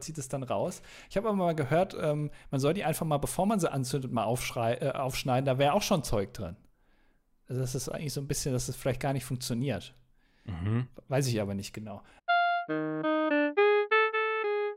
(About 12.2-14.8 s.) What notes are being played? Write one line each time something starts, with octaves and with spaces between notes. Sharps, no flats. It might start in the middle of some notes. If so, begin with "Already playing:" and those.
F5
D#3
D#4
D4
G#4
A4
A4
G#4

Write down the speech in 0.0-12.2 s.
zieht es dann raus. Ich habe aber mal gehört, ähm, man soll die einfach mal, bevor man sie anzündet, mal äh, aufschneiden. Da wäre auch schon Zeug drin. Also das ist eigentlich so ein bisschen, dass es vielleicht gar nicht funktioniert. Mhm. Weiß ich aber nicht genau.